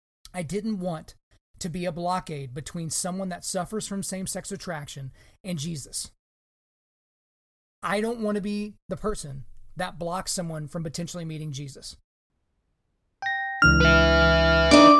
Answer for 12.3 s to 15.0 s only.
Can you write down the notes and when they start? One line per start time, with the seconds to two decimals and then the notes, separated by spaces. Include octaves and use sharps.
13.22 G5 A#6
13.62 C#2 E3 D4 F6
13.81 B4 E5
14.71 D4 D#4 D6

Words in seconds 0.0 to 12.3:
I didn't want to be a blockade between someone that suffers from same sex attraction and Jesus. I don't want to be the person that blocks someone from potentially meeting Jesus.